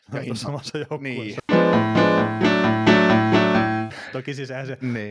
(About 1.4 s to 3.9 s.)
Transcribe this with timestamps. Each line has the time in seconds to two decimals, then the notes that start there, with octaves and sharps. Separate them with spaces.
1.49 F3 G#3 B3 D4
1.73 A2
1.95 F3 G#3 B3 D4
2.17 A2
2.41 F#3 A3 D4
2.64 A2
2.86 F#3 A3 D4
3.10 A2
3.32 F#3 A3 D4
3.55 A2